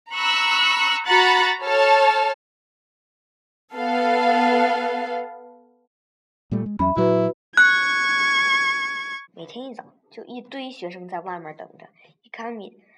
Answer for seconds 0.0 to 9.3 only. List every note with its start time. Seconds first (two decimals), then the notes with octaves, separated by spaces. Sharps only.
0.12 A#5 B5 C#6 E6 F#6
1.06 F#4 A#5 B5 F#6 A6 C#7
1.62 A4 C#5 A5 F6
3.74 B3 A4 F5
6.51 A#2 G3 A3
6.66 G#3
6.79 E2 F#3 C#4 E5 B5
6.97 A#2 F#3 E4 F#4 B4
7.57 C#6 F#6 G#6